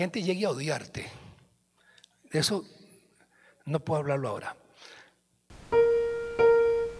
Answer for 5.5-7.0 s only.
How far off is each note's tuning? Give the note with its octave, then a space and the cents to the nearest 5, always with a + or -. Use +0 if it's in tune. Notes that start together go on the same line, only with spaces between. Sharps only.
A#4 +0
A#4 -10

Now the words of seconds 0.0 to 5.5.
gente llegue a odiarte. De eso no puedo hablarlo ahora.